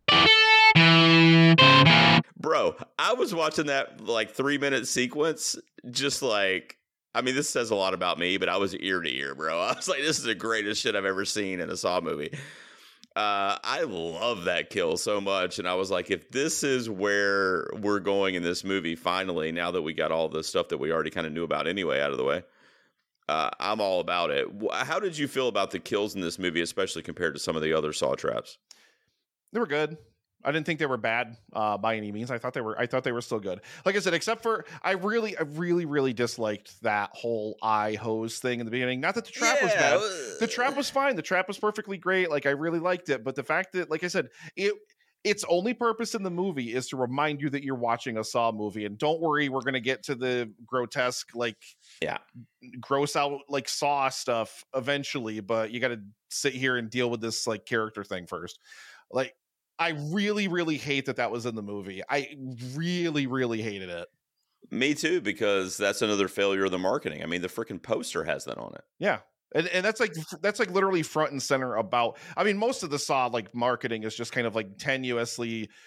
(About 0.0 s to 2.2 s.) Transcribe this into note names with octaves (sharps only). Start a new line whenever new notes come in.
E3 D5
A4
E3
C#3 C5
E3 A#3